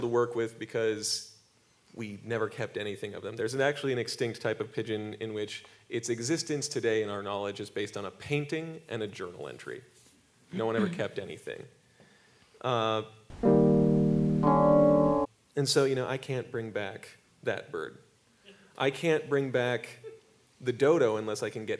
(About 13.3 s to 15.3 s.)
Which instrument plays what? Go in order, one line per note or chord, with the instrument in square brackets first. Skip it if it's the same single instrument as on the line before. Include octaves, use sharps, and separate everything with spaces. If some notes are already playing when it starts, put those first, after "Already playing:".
[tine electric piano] D#3 G3 A#3
[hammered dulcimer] D3 C#4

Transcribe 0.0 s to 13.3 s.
to work with because we never kept anything of them. There's an, actually an extinct type of pigeon in which its existence today in our knowledge is based on a painting and a journal entry. No one ever kept anything. Uh,